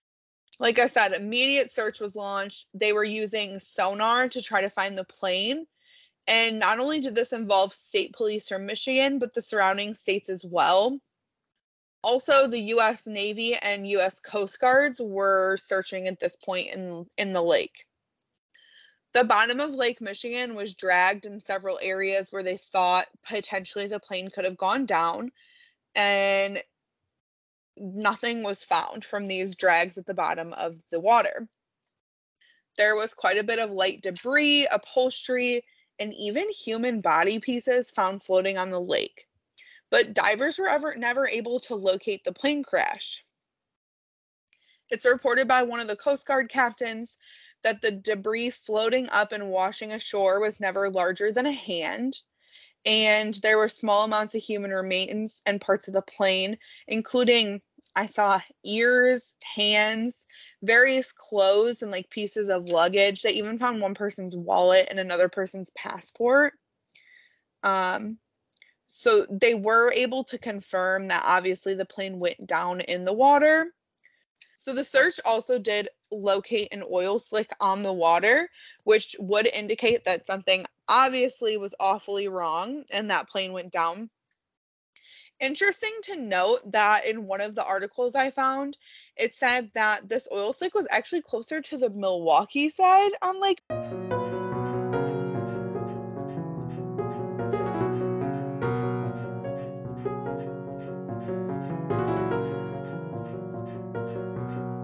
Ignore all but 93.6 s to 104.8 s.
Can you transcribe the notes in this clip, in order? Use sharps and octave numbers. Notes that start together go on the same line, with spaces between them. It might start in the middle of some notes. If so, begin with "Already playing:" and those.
A#2 D#5
F#3
A#2 B4
F#3
B2
F#3
C#3 A#4
F#3
A#2
F#3
A#2 G#4
F#3
C#3 F#4
E3
B2
F#3
A#2 G#4
F#3
A#2 A#4
G#4
F#3
F#4
E4
B2 F#4
F#3
C#3
F#3
B2 A#4
F#3
A#2
F#3
C#3 C#5
F#3
B2
F#3 G#4
C#3 A#4
F#3
C#3
F#3
A#2
F#3
C#3
E3
A#2 G#4
F#4
F#3 E4
F#4
C#3 A#4
F#3
C#3
E3
A#2
F#3
A#2
F#3
A#2 A#4
F#3
B2
F#3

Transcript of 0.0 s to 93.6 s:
Like i said immediate search was launched. They were using sonar to try to find the plane. And not only did this involve state police from Michigan, but the surrounding states as well. Also, the US Navy and US Coast Guards were searching at this point in, in the lake. The bottom of Lake Michigan was dragged in several areas where they thought potentially the plane could have gone down, and nothing was found from these drags at the bottom of the water. There was quite a bit of light debris, upholstery, and even human body pieces found floating on the lake. But divers were ever never able to locate the plane crash. It's reported by one of the Coast Guard captains that the debris floating up and washing ashore was never larger than a hand, and there were small amounts of human remains and parts of the plane, including I saw ears, hands, various clothes, and like pieces of luggage. They even found one person's wallet and another person's passport. Um, so they were able to confirm that obviously the plane went down in the water. So the search also did locate an oil slick on the water, which would indicate that something obviously was awfully wrong and that plane went down. Interesting to note that in one of the articles I found, it said that this oil slick was actually closer to the Milwaukee side on Lake